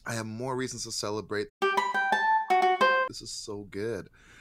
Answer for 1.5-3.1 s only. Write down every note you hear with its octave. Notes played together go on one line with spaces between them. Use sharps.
G4
B5
G5
A5
F#4
F#4
C5